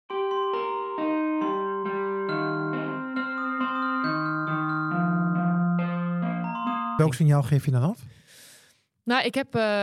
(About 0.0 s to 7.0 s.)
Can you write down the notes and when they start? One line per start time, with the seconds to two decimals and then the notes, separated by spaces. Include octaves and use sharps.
0.10 G4 C6
0.31 C6
0.53 A#4 A#5
0.98 D#4
1.41 G3 C6
1.86 G3
2.28 D#3 F6
2.73 C4
3.16 C4 F6
3.38 D#6
3.61 C4 C6
3.75 D#6
3.82 F6
4.04 D#3 G6
4.26 F6
4.47 D#3 D#6
4.69 F6
4.91 F3
5.35 F3
5.79 C5
6.22 A#3
6.44 A#5
6.55 C6
6.67 A#3 D#6